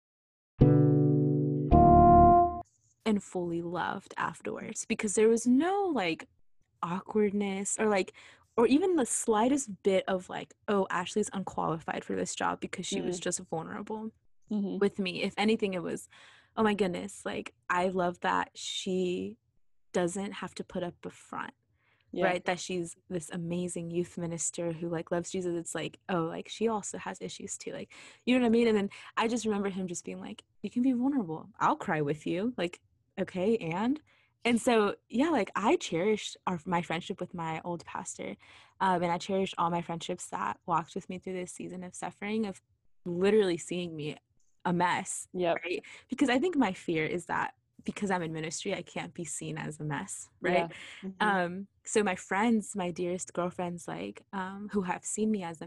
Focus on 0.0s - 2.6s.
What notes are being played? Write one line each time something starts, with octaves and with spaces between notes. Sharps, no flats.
B2 D3 B3
D1 D#2 D#3 F4